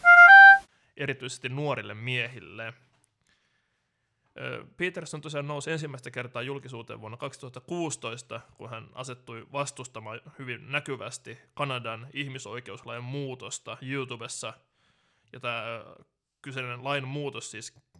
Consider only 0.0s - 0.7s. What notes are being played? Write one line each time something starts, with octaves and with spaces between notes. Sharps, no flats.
F5
F5
G5